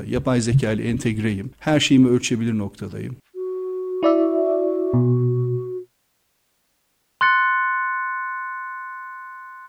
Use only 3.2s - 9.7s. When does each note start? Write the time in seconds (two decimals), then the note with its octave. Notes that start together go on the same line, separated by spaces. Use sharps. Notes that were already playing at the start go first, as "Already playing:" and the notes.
3.35 F#4
4.03 E4 D5 E5
4.93 B2
7.21 C6 F#6 A6 C#7